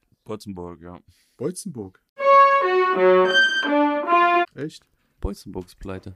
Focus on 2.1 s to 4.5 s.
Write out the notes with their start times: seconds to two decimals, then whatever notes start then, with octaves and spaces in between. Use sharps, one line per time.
2.21 C#5
2.64 F#4
2.97 F#3
3.29 G6
3.68 D4
4.08 F4